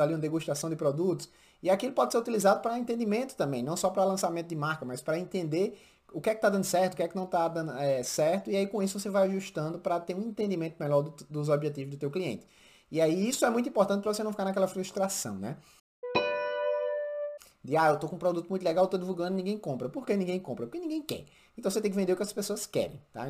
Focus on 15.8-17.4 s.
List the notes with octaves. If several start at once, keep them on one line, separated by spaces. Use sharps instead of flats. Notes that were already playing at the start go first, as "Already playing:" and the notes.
B4
B4 D5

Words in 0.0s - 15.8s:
ali uma degustação de produtos. E aquilo pode ser utilizado para entendimento também, não só para lançamento de marca, mas para entender o que é que está dando certo, o que é que não está dando é, certo, e aí com isso você vai ajustando para ter um entendimento melhor do, dos objetivos do teu cliente. E aí isso é muito importante para você não ficar naquela frustração, né?